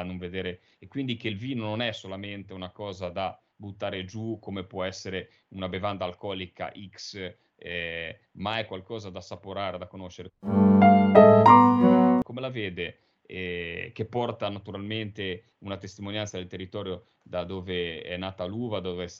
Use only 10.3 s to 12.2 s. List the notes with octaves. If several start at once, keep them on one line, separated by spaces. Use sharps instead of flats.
G2 A3
F5
A2 G#3 A4 D#5 E5
B3 A#5 C6 D6
F#3 B3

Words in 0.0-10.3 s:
non vedere, e quindi che il vino non è solamente una cosa da buttare giù come può essere una bevanda alcolica X, eh, ma è qualcosa da assaporare, da conoscere.